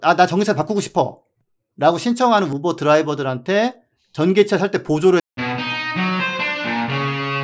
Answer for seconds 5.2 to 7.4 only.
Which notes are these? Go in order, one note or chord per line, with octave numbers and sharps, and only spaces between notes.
B2
D#4
F#3
C5
D4
A#2
C#3